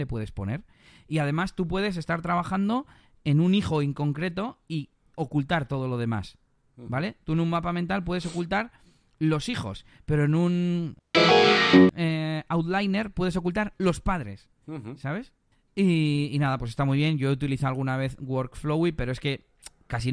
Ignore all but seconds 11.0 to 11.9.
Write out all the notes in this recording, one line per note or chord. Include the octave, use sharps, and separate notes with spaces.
E3 F3 G#3 D4 E4
G#2 G#3 A#3 F#4 G#5
F2 D3
D6 A#6
F#2